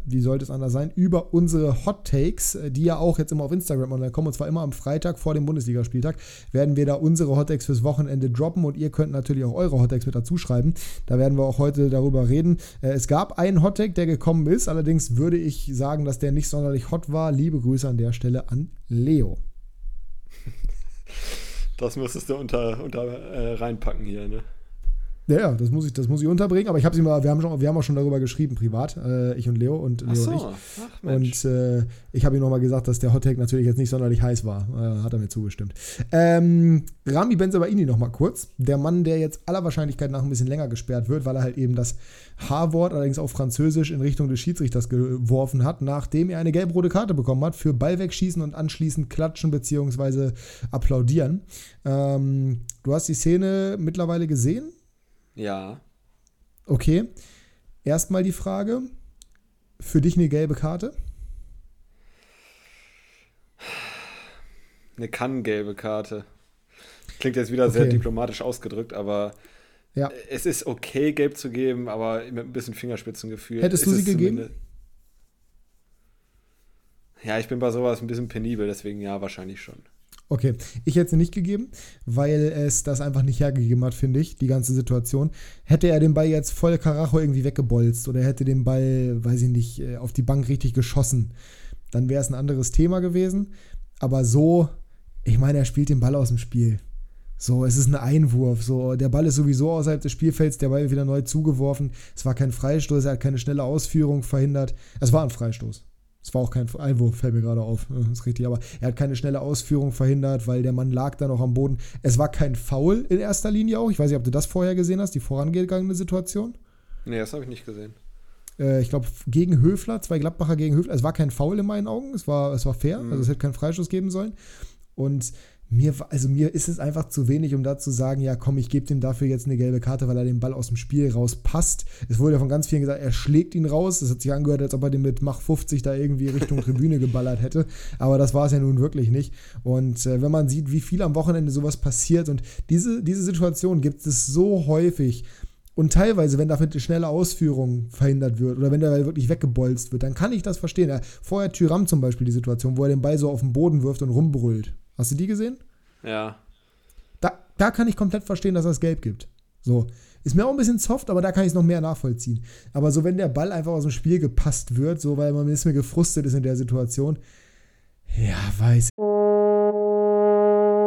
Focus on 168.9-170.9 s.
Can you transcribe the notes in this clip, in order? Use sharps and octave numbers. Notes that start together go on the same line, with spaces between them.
G#3
G#3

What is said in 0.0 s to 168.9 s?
wie sollte es anders sein, über unsere Hot Takes, die ja auch jetzt immer auf Instagram online kommen. Und zwar immer am Freitag vor dem Bundesligaspieltag werden wir da unsere Hot Takes fürs Wochenende droppen. Und ihr könnt natürlich auch eure Hot Takes mit dazu schreiben. Da werden wir auch heute darüber reden. Äh, es gab einen Hot Take, der gekommen ist. Allerdings würde ich sagen, dass der nicht sonderlich hot war. Liebe Grüße an der Stelle an Leo. Das müsstest du unter, unter äh, reinpacken hier, ne? Ja, ja, das muss ich, das muss ich unterbringen. Aber ich habe sie mal, wir haben, schon, wir haben auch schon darüber geschrieben, privat, äh, ich und Leo und Leo so. und ich. Ach, und äh, ich habe ihm nochmal gesagt, dass der Hottag natürlich jetzt nicht sonderlich heiß war. Äh, hat er mir zugestimmt. Ähm, Rami Benzabaini nochmal kurz. Der Mann, der jetzt aller Wahrscheinlichkeit nach ein bisschen länger gesperrt wird, weil er halt eben das H-Wort, allerdings auf Französisch, in Richtung des Schiedsrichters geworfen hat, nachdem er eine gelb-rote Karte bekommen hat für Ball wegschießen und anschließend klatschen bzw. applaudieren. Ähm, du hast die Szene mittlerweile gesehen? Ja. Okay. Erstmal die Frage: Für dich eine gelbe Karte? Eine kann-gelbe Karte. Klingt jetzt wieder okay. sehr diplomatisch ausgedrückt, aber ja. es ist okay, gelb zu geben, aber mit ein bisschen Fingerspitzengefühl. Hättest du sie gegeben? Ja, ich bin bei sowas ein bisschen penibel, deswegen ja, wahrscheinlich schon. Okay, ich hätte sie nicht gegeben, weil es das einfach nicht hergegeben hat, finde ich, die ganze Situation. Hätte er den Ball jetzt voll Karacho irgendwie weggebolzt oder hätte den Ball, weiß ich nicht, äh, auf die Bank richtig geschossen, dann wäre es ein anderes Thema gewesen. Aber so, ich meine, er spielt den Ball aus dem Spiel. So, es ist ein Einwurf. So, der Ball ist sowieso außerhalb des Spielfelds, der Ball wird wieder neu zugeworfen. Es war kein Freistoß, er hat keine schnelle Ausführung verhindert. Es war ein Freistoß. Es war auch kein Einwurf, fällt mir gerade auf. Das ist richtig, aber er hat keine schnelle Ausführung verhindert, weil der Mann lag da noch am Boden. Es war kein Foul in erster Linie auch. Ich weiß nicht, ob du das vorher gesehen hast, die vorangegangene Situation. Nee, das habe ich nicht gesehen. Äh, ich glaube, gegen Höfler, zwei Gladbacher gegen Höfler. Es war kein Foul in meinen Augen, es war, es war fair, mhm. also es hätte keinen Freischuss geben sollen. Und mir, also mir ist es einfach zu wenig, um da zu sagen, ja komm, ich gebe dem dafür jetzt eine gelbe Karte, weil er den Ball aus dem Spiel rauspasst. Es wurde ja von ganz vielen gesagt, er schlägt ihn raus. Das hat sich angehört, als ob er den mit Mach 50 da irgendwie Richtung Tribüne geballert hätte. Aber das war es ja nun wirklich nicht. Und äh, wenn man sieht, wie viel am Wochenende sowas passiert und diese, diese Situation gibt es so häufig, und teilweise, wenn dafür eine schnelle Ausführung verhindert wird oder wenn der Ball wirklich weggebolzt wird, dann kann ich das verstehen. Ja, vorher Tyram zum Beispiel die Situation, wo er den Ball so auf den Boden wirft und rumbrüllt. Hast du die gesehen? Ja. Da kann ich komplett verstehen, dass das gelb gibt. So. Ist mir auch ein bisschen soft, aber da kann ich es noch mehr nachvollziehen. Aber so, wenn der Ball einfach aus dem Spiel gepasst wird, so weil man ein bisschen gefrustet ist in der Situation, ja, weiß